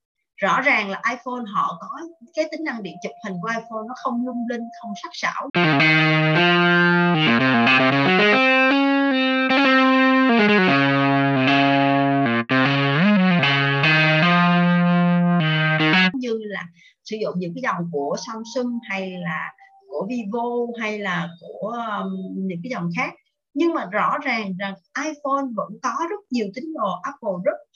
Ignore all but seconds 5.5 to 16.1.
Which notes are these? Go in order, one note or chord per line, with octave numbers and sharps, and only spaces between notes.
F3
D#3
C#3
D#3
F3
D#3
A#2
C3
A#2
C3
C3
C#3
F#3
G#3
C4
C#4
C4
C4
C#4
C4
A#3
G#3
G#3
F#3
C#3
C3
C#3
A#2
C3
C#3
G#3
F#3
F3
C3
C#3
D#3
F3
D#3
D#3
F#3